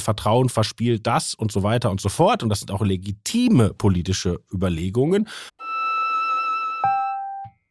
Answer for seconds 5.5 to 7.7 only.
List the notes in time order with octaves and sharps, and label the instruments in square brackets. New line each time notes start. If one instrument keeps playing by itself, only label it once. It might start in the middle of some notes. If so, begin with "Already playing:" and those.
[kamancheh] E6
[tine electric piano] G5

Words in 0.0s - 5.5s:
Vertrauen verspielt, das und so weiter und so fort. Und das sind auch legitime politische Überlegungen.